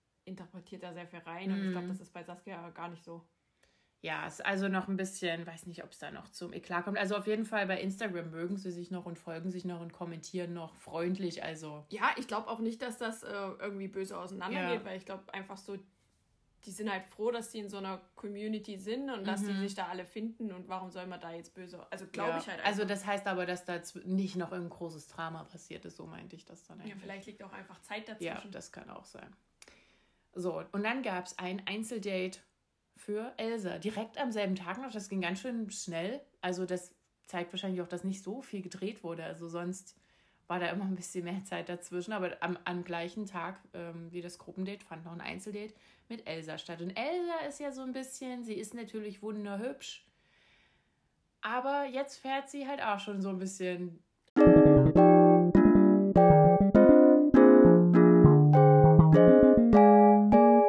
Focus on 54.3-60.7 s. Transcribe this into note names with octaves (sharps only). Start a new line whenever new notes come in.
C4 D#4 G#4 D5
F3
D#3
D3
C3
D#3
F3 D#4 G4 D5 G5
G3 A#3 D4 F4
G#3
G3
F3 G#4 D5 G5
D#3
F3
G3
G#3 C4 F4 C5 D#5
D4
A#3 C4 D4 F4 G#4 C5
F3
A#3 D4 F4 G#4
D3
G#4 C5 G5
D#3
D#3
F3 D4 G#4 C5 D#5
C4
C4
A#3
G#3 G#4 D5 F5 G#5
A#3 G#4 D5 G#5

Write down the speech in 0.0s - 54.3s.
interpretiert da sehr viel rein. Und ich glaube, mhm. das ist bei Saskia gar nicht so. Ja, ist also noch ein bisschen, weiß nicht, ob es da noch zum Eklat kommt. Also auf jeden Fall bei Instagram mögen sie sich noch und folgen sich noch und kommentieren noch freundlich. Also. Ja, ich glaube auch nicht, dass das äh, irgendwie böse auseinandergeht, ja. weil ich glaube einfach so, die sind halt froh, dass die in so einer Community sind und mhm. dass die mhm. sich da alle finden und warum soll man da jetzt böse. Also glaube ja. ich halt einfach. Also das heißt aber, dass da nicht noch ein großes Drama passiert ist, so meinte ich das dann eigentlich. Ja, vielleicht liegt auch einfach Zeit dazwischen. Ja, das kann auch sein. So, und dann gab es ein Einzeldate für Elsa. Direkt am selben Tag noch. Das ging ganz schön schnell. Also das zeigt wahrscheinlich auch, dass nicht so viel gedreht wurde. Also sonst war da immer ein bisschen mehr Zeit dazwischen. Aber am, am gleichen Tag ähm, wie das Gruppendate fand noch ein Einzeldate mit Elsa statt. Und Elsa ist ja so ein bisschen, sie ist natürlich wunderhübsch. Aber jetzt fährt sie halt auch schon so ein bisschen